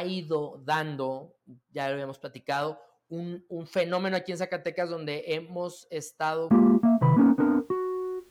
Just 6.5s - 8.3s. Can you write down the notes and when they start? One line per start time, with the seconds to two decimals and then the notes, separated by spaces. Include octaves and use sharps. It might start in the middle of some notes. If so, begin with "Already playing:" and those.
6.51 G#3 A#3 F4 G4
6.83 A#3 E5
7.01 C3 D#3 B4 B5
7.16 A#3 B3 C#4 D#4 A#4
7.38 B3 C4 D4 A#4
7.70 F#4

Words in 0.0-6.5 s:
ido dando, ya lo habíamos platicado, un, fenómeno aquí en Zacatecas donde hemos estado